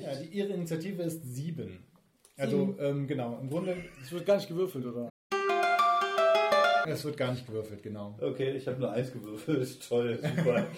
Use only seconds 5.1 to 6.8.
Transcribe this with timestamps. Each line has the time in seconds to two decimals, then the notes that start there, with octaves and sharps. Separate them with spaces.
5.32 G4
5.49 F4
5.63 F5
5.79 D6
6.01 G4
6.18 E5
6.35 G#4
6.52 D5
6.64 F5